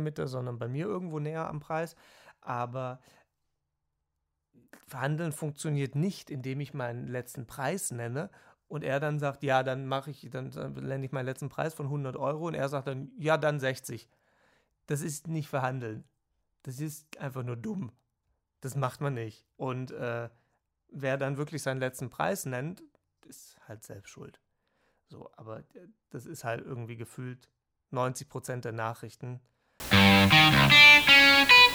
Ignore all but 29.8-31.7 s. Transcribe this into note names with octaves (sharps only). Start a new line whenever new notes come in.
G2
D#3
C#2
D4
C#4
B4